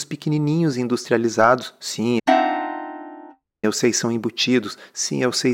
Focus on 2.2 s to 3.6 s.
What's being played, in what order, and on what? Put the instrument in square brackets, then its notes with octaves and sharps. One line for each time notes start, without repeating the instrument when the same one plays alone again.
[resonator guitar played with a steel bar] C4 D4 D#4 F4 E5 F#5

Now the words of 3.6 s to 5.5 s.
eu sei são embutidos. Sim, eu sei